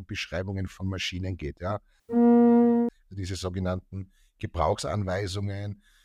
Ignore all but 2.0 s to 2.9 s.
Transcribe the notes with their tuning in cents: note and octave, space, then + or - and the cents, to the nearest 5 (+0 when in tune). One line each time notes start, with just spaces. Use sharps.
A#3 +30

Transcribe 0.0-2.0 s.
Beschreibungen von Maschinen geht. Ja?